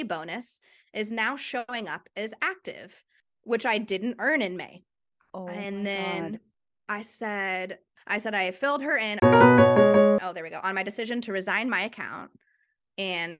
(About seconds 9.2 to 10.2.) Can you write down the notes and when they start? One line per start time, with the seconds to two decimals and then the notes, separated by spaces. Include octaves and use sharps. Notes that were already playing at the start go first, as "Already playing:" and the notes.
9.22 B2 C#5
9.32 A#4
9.40 B2 B4
9.58 B2 C#5
9.76 G#3 C#5
9.94 G#3 C#5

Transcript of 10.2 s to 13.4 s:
Oh, there we go. On my decision to resign my account. And